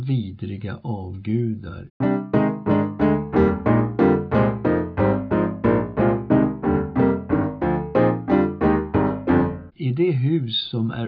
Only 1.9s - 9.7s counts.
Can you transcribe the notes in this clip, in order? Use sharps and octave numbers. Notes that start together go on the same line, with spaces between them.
C3 G3 D4
C3 D#3 G#3 D#4 G#4
G#2 D#3 G#3 D4
D2 D3 G#3
F1 D#2 D#3 G3 A#3
A#1 A#2 G#3 D#4
F2 D3 G3 A#3 F4
C2 A#2 G#3 C4
F2 C3 F3 A#3 D#4
G#1 G#2 G3 C4
G#1 G#2 F3 G#3
A#1 G#2 F3 A#3
C2 A#2 G#3 C4 F4
C2 C3 D#3 G#3 D#4
F1 D#2 D3 G3
F2 C3 G3 A#3
G#1 G2 D#3
D2 D3 F3
A#2 F3 C4 D#4 G#4
F2 D3 G3 D4 F4
D#2 D#3 G#3 D#4 G4
G#1 G#2 D#3 G3
G1 F2 D3 F3 C4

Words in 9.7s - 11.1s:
i det hus som är